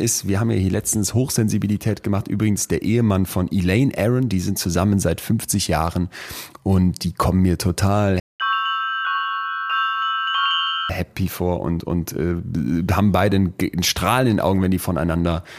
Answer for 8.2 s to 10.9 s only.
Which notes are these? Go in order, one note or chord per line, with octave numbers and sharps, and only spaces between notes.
C#6 E6 G6 F#7
F7
F#7
C#6 F#6
C#6 E6 G6 F7
F#7
F#7
C#6 F6 G7
F7
F#7
F#7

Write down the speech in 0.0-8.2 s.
ist, wir haben ja hier letztens Hochsensibilität gemacht, übrigens der Ehemann von Elaine Aaron, die sind zusammen seit 50 Jahren und die kommen mir total